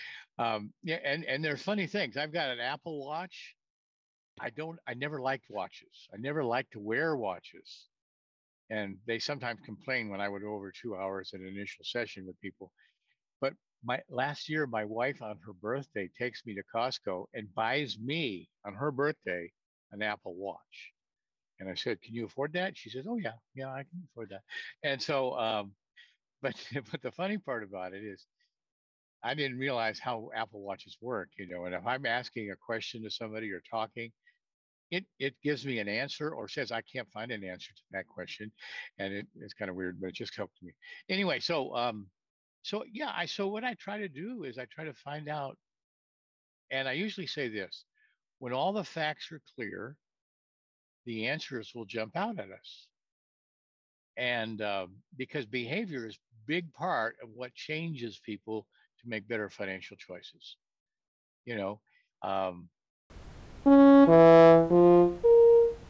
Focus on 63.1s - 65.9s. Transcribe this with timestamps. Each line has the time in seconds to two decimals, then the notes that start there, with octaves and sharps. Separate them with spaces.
63.66 C#4
64.08 E3
64.70 F3
65.24 A#4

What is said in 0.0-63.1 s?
Um, yeah and and there are funny things. I've got an apple watch I don't, I never liked watches. I never liked to wear watches. And they sometimes complain when I would over two hours at an initial session with people. But my last year, my wife on her birthday takes me to Costco and buys me on her birthday an Apple Watch. And I said, "Can you afford that?" She says, "Oh yeah, yeah, I can afford that." And so, um, but but the funny part about it is, I didn't realize how Apple Watches work, you know. And if I'm asking a question to somebody or talking, it it gives me an answer or says I can't find an answer to that question, and it, it's kind of weird, but it just helped me. Anyway, so um, so yeah, I so what I try to do is I try to find out, and I usually say this: when all the facts are clear, the answers will jump out at us, and uh, because behavior is big part of what changes people to make better financial choices. You know. Um,